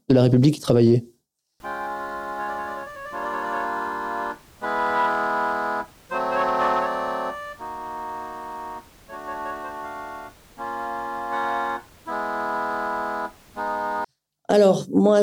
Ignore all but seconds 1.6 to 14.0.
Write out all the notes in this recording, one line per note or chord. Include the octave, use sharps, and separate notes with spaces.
G#3 C#4 F4 G5
C#5
D5
C#5
D5
C#5
D5
C#5
D5
G3 A#3 D4 F4 C#5
D5
C#5
D5
C#5
G#3 B3 E4 B4
F#3 A3 C4 C5
C5
C#5
D5
C#5
D5
A#3 D#4 F#4
A3 D4 F#4 C#5
C#5
C#5
C5
F5
A#3 C#4 F4
F#5
G#3 B3 E4
G#3 B3 D#4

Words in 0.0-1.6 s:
de la République, y travailler?